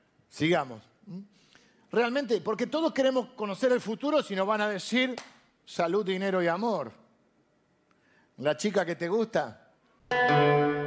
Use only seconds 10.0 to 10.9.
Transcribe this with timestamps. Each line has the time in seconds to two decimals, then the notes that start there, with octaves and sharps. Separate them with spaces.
10.11 B3
10.29 D3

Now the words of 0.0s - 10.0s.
Sigamos. Realmente, porque todos queremos conocer el futuro si nos van a decir salud, dinero y amor. La chica que te gusta,